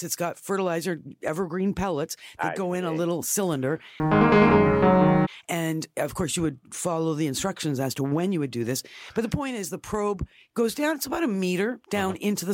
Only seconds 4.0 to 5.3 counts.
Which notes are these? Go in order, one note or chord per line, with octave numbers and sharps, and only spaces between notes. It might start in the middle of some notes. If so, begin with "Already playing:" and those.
Already playing: D#3
G#2 G#3
A#3
D#3 G#3
A#3
F#2 G#3
C#3
G#2 F#3
D#3